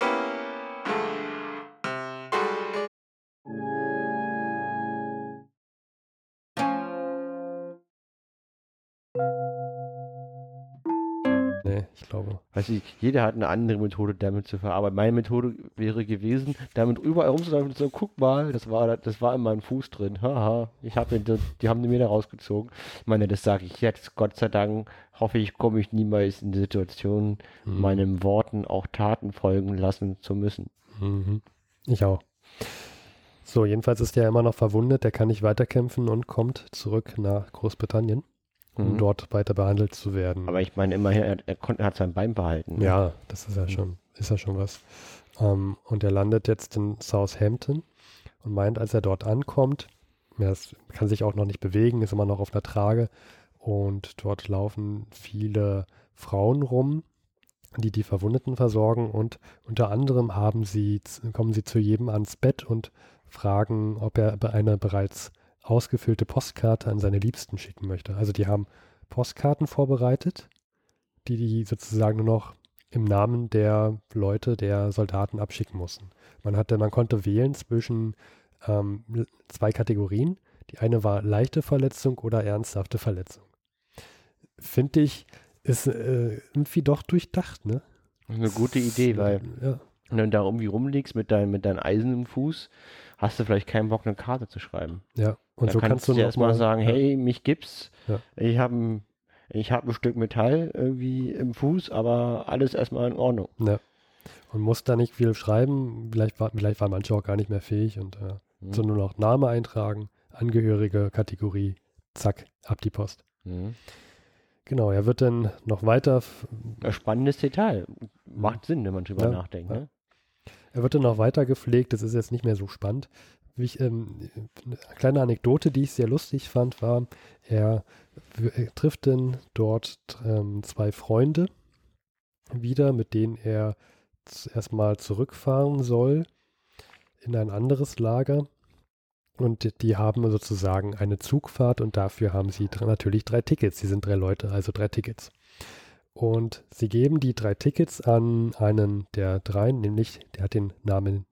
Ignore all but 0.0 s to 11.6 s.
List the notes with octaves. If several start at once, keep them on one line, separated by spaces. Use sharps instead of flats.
A#3 B3 C#4 E4 G4 B4
A#1 G2 D3 G#3 A3
C3
B1 G3 G#3 F#4 A4 C6
G#3 D5
A2 C#3 G3 G#5
F3 C#4
C3 B4 F5
E4 A5
G2 C4 D5 G#6